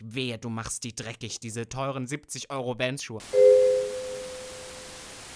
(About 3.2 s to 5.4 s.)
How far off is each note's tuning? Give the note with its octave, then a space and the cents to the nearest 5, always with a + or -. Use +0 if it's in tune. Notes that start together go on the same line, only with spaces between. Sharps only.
G#4 +0 C5 -40